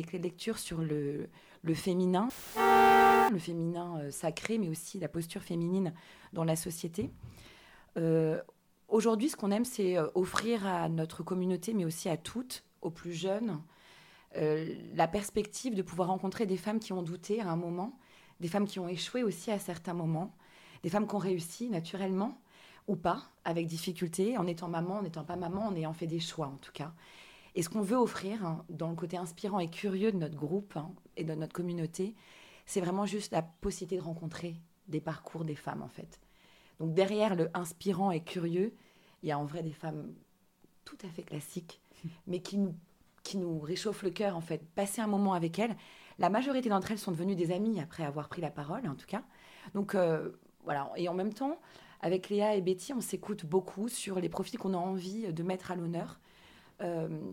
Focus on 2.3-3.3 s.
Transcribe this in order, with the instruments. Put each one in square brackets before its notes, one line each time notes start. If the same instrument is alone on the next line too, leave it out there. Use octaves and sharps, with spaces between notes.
[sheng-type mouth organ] A#3 A4 [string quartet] G4